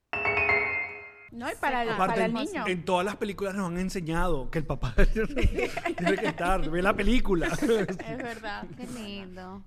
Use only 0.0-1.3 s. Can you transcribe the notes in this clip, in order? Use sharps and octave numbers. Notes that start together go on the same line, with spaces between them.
E7
C#7
D#7
C7